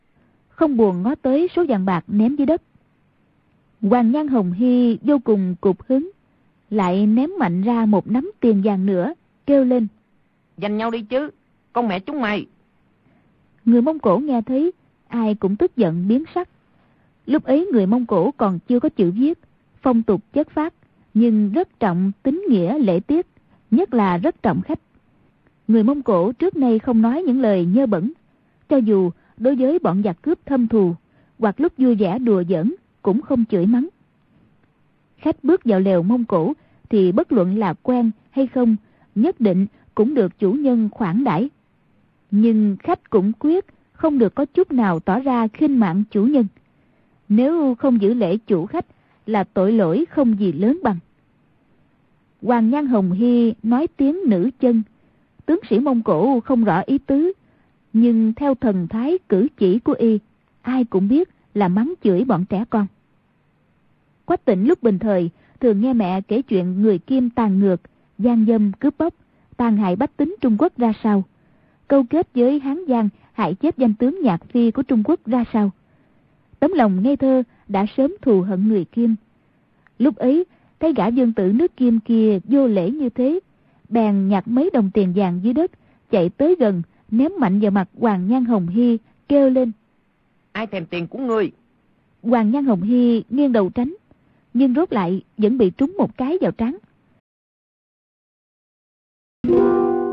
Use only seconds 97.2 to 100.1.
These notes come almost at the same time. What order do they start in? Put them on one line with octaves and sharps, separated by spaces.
B3 F4 B4 G4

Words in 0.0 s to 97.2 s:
Không buồn ngó tới số vàng bạc ném dưới đất. Hoàng Nhan Hồng Hy vô cùng cục hứng, lại ném mạnh ra một nắm tiền vàng nữa, kêu lên. Giành nhau đi chứ, con mẹ chúng mày. Người Mông Cổ nghe thấy, ai cũng tức giận biến sắc. Lúc ấy người Mông Cổ còn chưa có chữ viết, phong tục chất phát, nhưng rất trọng tính nghĩa lễ tiết nhất là rất trọng khách. Người Mông Cổ trước nay không nói những lời nhơ bẩn, cho dù đối với bọn giặc cướp thâm thù, hoặc lúc vui vẻ đùa giỡn, cũng không chửi mắng. Khách bước vào lều Mông Cổ thì bất luận là quen hay không, nhất định cũng được chủ nhân khoản đãi. Nhưng khách cũng quyết không được có chút nào tỏ ra khinh mạng chủ nhân. Nếu không giữ lễ chủ khách là tội lỗi không gì lớn bằng. Hoàng Nhan Hồng Hy nói tiếng nữ chân. Tướng sĩ Mông Cổ không rõ ý tứ, nhưng theo thần thái cử chỉ của y, ai cũng biết là mắng chửi bọn trẻ con. Quách tỉnh lúc bình thời thường nghe mẹ kể chuyện người kim tàn ngược, gian dâm cướp bóc, tàn hại bách tính Trung Quốc ra sao. Câu kết với Hán Giang hại chết danh tướng nhạc phi của Trung Quốc ra sao. Tấm lòng ngây thơ đã sớm thù hận người kim. Lúc ấy, thấy gã dương tử nước kim kia vô lễ như thế, bèn nhặt mấy đồng tiền vàng dưới đất, chạy tới gần, ném mạnh vào mặt Hoàng Nhan Hồng Hy, kêu lên. Ai thèm tiền của ngươi? Hoàng Nhan Hồng Hy nghiêng đầu tránh, nhưng rốt lại vẫn bị trúng một cái vào trán.